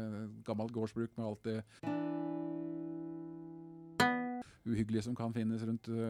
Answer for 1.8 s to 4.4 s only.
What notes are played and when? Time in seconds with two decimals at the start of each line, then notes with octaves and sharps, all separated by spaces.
1.83 E3 D4
4.00 B3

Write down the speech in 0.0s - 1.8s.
gammelt gårdsbruk med alt det